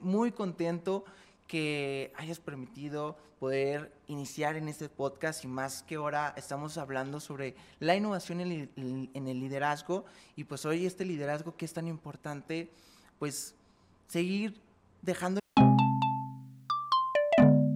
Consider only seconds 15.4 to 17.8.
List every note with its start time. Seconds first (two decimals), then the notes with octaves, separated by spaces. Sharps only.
15.57 C3 G#3 C4 G#5
15.79 A5
16.02 A5
16.70 D6
16.92 C6
17.15 D5
17.32 E5
17.38 D3 G#3 B3 D5